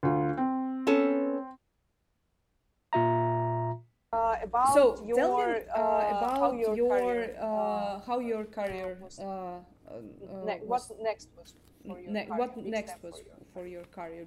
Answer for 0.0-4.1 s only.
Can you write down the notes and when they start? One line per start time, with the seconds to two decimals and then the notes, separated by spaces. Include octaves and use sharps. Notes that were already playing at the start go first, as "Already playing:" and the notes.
0.03 D2 F4
0.37 C4
0.87 B3 C#4 A4
2.93 A#2 F4 E5 A#5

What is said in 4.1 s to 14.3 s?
uh, about so your tell me, uh, uh about how your, your career, uh, how your career uh, uh, ne- what next was for your ne- career, what next was for, for your career?